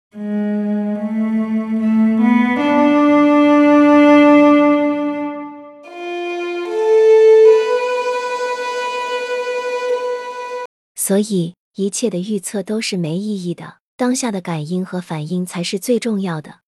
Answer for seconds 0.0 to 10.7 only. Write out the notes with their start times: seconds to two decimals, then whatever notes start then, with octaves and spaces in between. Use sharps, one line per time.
0.16 G#3
0.98 A3
1.79 A3
2.20 B3
2.60 D4
5.88 F4
6.68 A4
7.50 B4
9.95 B4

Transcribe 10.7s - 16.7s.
所以一切的预测都是没意义的，当下的感应和反应才是最重要的。